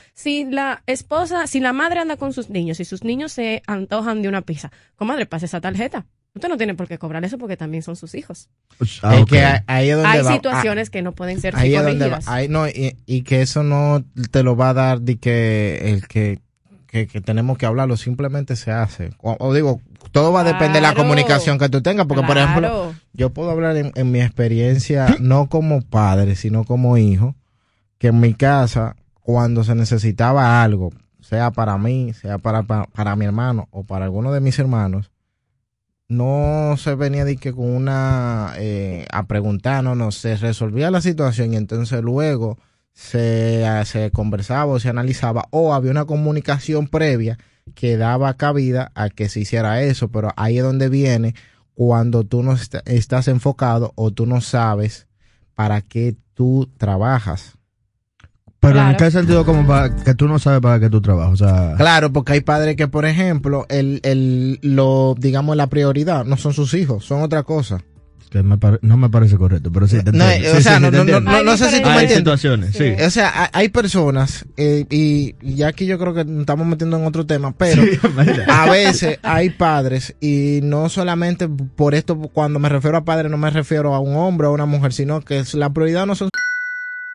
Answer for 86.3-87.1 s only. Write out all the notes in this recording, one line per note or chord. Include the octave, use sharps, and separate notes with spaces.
F#6 B6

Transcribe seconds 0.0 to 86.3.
Si la esposa, si la madre anda con sus niños y sus niños se antojan de una pizza, comadre, pase esa tarjeta. Usted no tiene por qué cobrar eso porque también son sus hijos. Ah, que ahí- ahí es donde Hay va- situaciones que no pueden ser ahí es donde va- ahí no, y, y que eso no te lo va a dar de que el que, que, que tenemos que hablarlo, simplemente se hace. O, o digo, todo va a depender de la comunicación que tú tengas, porque por ejemplo, yo puedo hablar en, en mi experiencia, no como padre, sino como hijo, que en mi casa, cuando se necesitaba algo, sea para mí, sea para, para, para mi hermano o para alguno de mis hermanos, no se venía de con una eh, a preguntar, no, se resolvía la situación y entonces luego se, se conversaba o se analizaba o había una comunicación previa que daba cabida a que se hiciera eso, pero ahí es donde viene cuando tú no est- estás enfocado o tú no sabes para qué tú trabajas. Pero en Claro. qué sentido como para que tú no sabes para qué tú trabajas, o sea... Claro, porque hay padres que, por ejemplo, el, el, lo, digamos, la prioridad no son sus hijos, son otra cosa. que me pare- no me parece correcto, pero sí, te No, entiendo. o sea, sí, no, sí, no, no, no, no sé si tú me Hay entiendes. situaciones, sí. O sea, hay, hay personas, eh, y, y aquí yo creo que nos estamos metiendo en otro tema, pero a veces hay padres, y no solamente por esto, cuando me refiero a padre, no me refiero a un hombre o a una mujer, sino que la prioridad no son